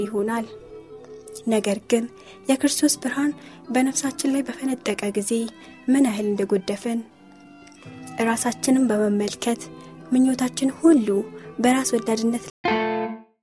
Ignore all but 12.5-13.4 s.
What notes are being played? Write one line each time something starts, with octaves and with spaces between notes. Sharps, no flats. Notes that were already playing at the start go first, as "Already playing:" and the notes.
A3 F4 A4